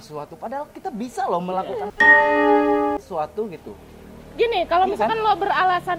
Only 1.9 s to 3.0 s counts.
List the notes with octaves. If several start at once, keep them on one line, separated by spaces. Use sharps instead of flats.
D4 G#4 A#6